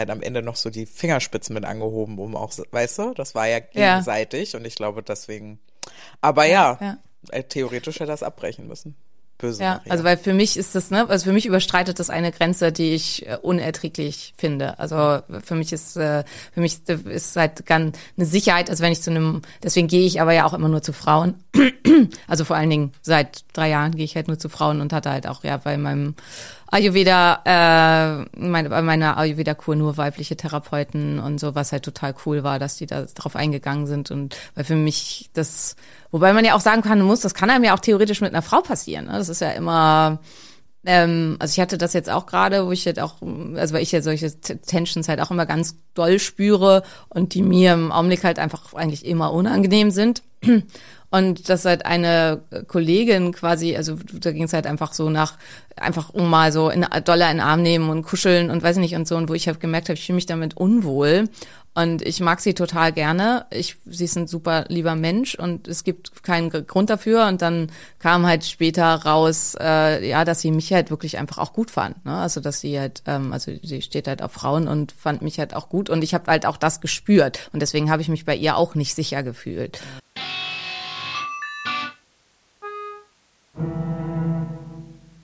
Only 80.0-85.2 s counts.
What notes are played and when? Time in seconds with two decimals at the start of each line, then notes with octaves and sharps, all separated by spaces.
80.17 C4 F#4
81.15 D6 E7
81.42 A6
81.66 B3 D4 D6 F#6 D7
82.63 G#4
83.56 F#1 D#3 E3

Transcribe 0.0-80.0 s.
halt am Ende noch so die Fingerspitzen mit angehoben, um auch, weißt du, das war ja gegenseitig ja. und ich glaube deswegen. Aber ja, ja, ja. Äh, theoretisch hätte er das abbrechen müssen böse ja, Maria. Also weil für mich ist das, ne, also für mich überstreitet das eine Grenze, die ich äh, unerträglich finde. Also für mich ist, äh, für mich ist halt ganz eine Sicherheit, also wenn ich zu einem, deswegen gehe ich aber ja auch immer nur zu Frauen. also vor allen Dingen seit drei Jahren gehe ich halt nur zu Frauen und hatte halt auch ja bei meinem Ayurveda, äh, meine, bei meiner Ayurveda-Kur nur weibliche Therapeuten und so, was halt total cool war, dass die da drauf eingegangen sind und weil für mich das Wobei man ja auch sagen kann, muss, das kann einem ja auch theoretisch mit einer Frau passieren. Ne? Das ist ja immer, ähm, also ich hatte das jetzt auch gerade, wo ich halt auch, also weil ich ja solche Tensions halt auch immer ganz doll spüre und die mir im Augenblick halt einfach eigentlich immer unangenehm sind. Und das halt eine Kollegin quasi, also da ging es halt einfach so nach, einfach um mal so in Dollar in den Arm nehmen und kuscheln und weiß ich nicht und so, und wo ich halt gemerkt habe, ich fühle mich damit unwohl. Und ich mag sie total gerne. Ich, sie ist ein super lieber Mensch und es gibt keinen Grund dafür. Und dann kam halt später raus, äh, ja, dass sie mich halt wirklich einfach auch gut fand. Ne? Also dass sie halt, ähm, also sie steht halt auf Frauen und fand mich halt auch gut. Und ich habe halt auch das gespürt. Und deswegen habe ich mich bei ihr auch nicht sicher gefühlt.